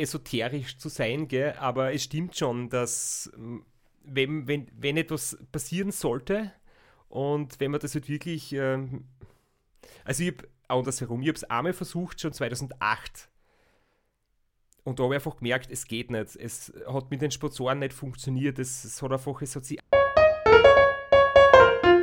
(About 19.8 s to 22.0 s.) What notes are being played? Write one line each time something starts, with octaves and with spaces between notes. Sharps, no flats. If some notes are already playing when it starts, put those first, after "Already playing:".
C#5
D#5
A4
A#4
C#5
C#5
C#5
C#5
C5
A#4
F4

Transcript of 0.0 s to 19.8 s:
esoterisch zu sein, gell? aber es stimmt schon, dass ähm, wenn, wenn, wenn etwas passieren sollte und wenn man das halt wirklich, ähm, also ich habe andersherum, ich habe es einmal versucht, schon 2008 und da habe ich einfach gemerkt, es geht nicht. Es hat mit den Sponsoren nicht funktioniert. Es, es, hat einfach, es hat sich